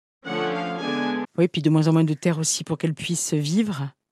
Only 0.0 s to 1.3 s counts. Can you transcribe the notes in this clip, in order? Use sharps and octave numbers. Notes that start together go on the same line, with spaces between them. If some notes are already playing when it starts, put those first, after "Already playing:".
D3 F3 A3 C#4 F#5
F5
D3 G#3 B3 D4 G#5